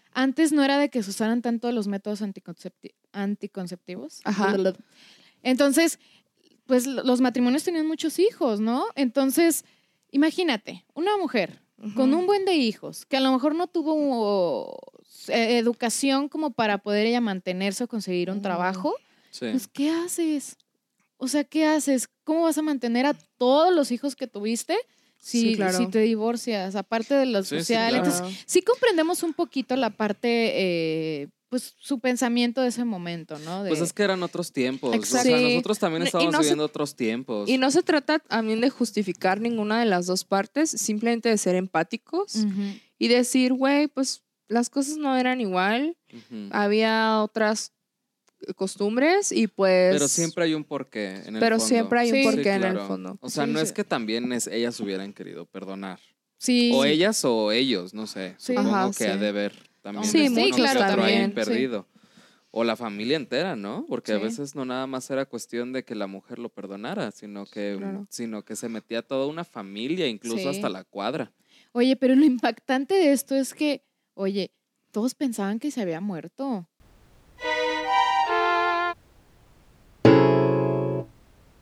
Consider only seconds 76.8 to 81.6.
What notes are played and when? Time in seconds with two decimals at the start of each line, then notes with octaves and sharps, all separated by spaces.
77.42 D#4 B4 B6
77.89 G5 A#5 B5
78.27 F4 G4 A4
80.05 C3 F#3 C#4 E4 G#4 A4